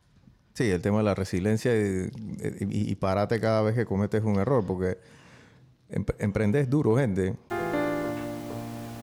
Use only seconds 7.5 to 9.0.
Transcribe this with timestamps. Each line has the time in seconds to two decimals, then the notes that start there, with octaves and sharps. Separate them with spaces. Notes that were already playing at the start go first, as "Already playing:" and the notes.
Already playing: A2 F4 G4 G#4
7.59 E3
7.73 D4
8.04 A#2
8.50 A#2